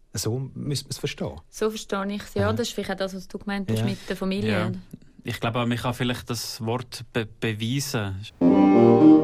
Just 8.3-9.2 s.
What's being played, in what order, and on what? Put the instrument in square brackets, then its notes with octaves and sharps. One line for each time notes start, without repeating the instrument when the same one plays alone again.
[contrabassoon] F2
[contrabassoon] G2 [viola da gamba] G3
[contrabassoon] A#2
D#3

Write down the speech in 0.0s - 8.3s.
So müsste man es verstehen. So verstehe ich es. Ja, ja, das ist vielleicht auch das, was du gemeint hast ja. mit der Familie. Ja. Ich glaube, man kann vielleicht das Wort be beweisen.